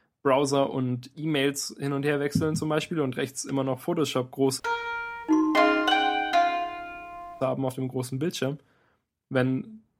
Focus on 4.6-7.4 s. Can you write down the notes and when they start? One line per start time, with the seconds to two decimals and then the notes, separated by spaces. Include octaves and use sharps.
4.64 A#4
5.28 D#4 F#4 C6
5.55 C#4 F4 G#4 D#5 C6
5.87 F#5 G5
6.33 F4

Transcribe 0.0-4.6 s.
Browser und E-Mails hin und her wechseln zum Beispiel und rechts immer noch Photoshop groß